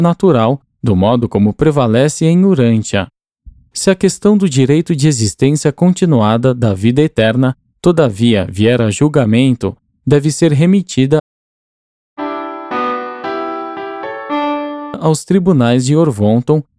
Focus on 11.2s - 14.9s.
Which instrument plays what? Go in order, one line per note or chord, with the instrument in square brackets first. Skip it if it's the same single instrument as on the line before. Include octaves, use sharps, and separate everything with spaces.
[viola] D4 [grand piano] E4 G4
[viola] B3 [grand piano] D4 F#4
[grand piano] E4 G4
E4 G4
A4 C#5
[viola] D4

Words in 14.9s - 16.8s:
aos tribunais de Orvonton